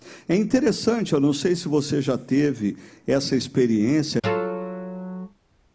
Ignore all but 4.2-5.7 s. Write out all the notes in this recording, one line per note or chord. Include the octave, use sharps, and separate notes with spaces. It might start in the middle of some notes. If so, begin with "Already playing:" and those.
F#3 F4 A4